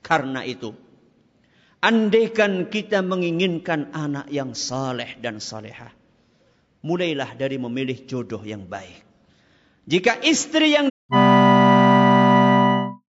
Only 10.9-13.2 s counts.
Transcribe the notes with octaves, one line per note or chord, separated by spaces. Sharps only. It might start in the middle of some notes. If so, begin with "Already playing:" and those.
C3 G3 B3 B5